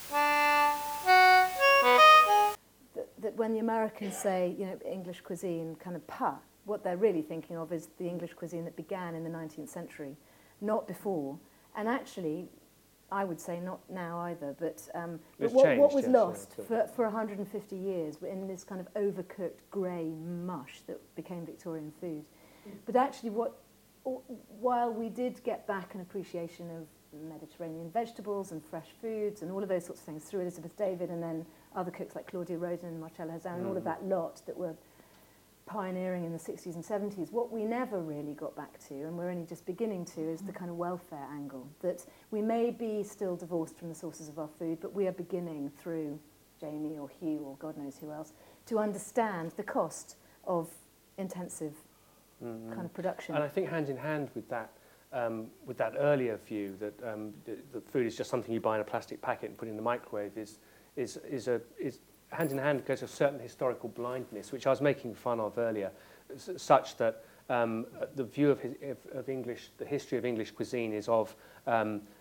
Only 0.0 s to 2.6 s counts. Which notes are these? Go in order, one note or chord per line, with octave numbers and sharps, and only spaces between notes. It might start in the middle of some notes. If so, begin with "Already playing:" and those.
D4
F#4
C#5
B3
D#5
G#4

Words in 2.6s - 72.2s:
that, that when the Americans say, you know, English cuisine, kind of pa, what they're really thinking of is the English cuisine that began in the 19th century, not before. And actually, I would say not now either, but, um, but what, what was yes, lost for, for 150 years in this kind of overcooked grey mush that became Victorian food. But actually what while we did get back an appreciation of Mediterranean vegetables and fresh foods and all of those sorts of things through Elizabeth David and then other cooks like Claudia Roden and Marcella Hazan and all of Mm. that lot that were pioneering in the 60s and 70s, what we never really got back to, and we're only just beginning to, is the kind of welfare angle. That we may be still divorced from the sources of our food, but we are beginning through Jamie or Hugh or God knows who else to understand the cost of intensive Mm. kind of production. And I think hand in hand with that, um, with that earlier view that um, the food is just something you buy in a plastic packet and put in the microwave is, is, is, a, is hand in hand goes a certain historical blindness, which I was making fun of earlier, such that um, the view of, his, of English, the history of English cuisine is of um,